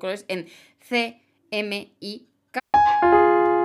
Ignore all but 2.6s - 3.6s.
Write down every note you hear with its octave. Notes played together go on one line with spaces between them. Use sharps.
G#5
F4
G#4